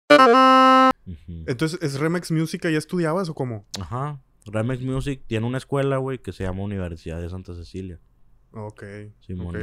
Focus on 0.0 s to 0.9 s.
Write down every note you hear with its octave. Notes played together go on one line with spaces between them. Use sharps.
D4
C4
A#3
C4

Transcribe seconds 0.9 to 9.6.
Entonces, ¿es Remix Music? ¿Ya estudiabas o cómo? Ajá. Remix Music tiene una escuela, güey, que se llama Universidad de Santa Cecilia. Ok. Simón ok, ok.